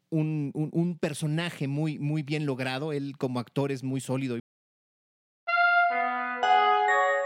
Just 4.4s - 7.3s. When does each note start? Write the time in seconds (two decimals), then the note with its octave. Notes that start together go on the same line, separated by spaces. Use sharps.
5.48 F5
5.91 B3
6.43 G#4 F#5
6.88 C#5 A#6